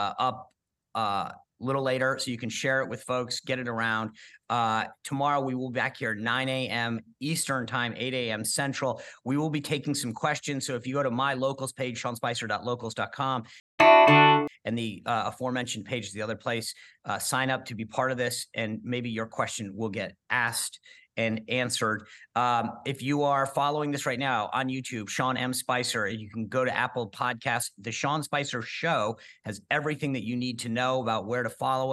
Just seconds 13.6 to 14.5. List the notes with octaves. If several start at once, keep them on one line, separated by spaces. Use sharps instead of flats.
D4 E4 F#4
D3 D4 F#4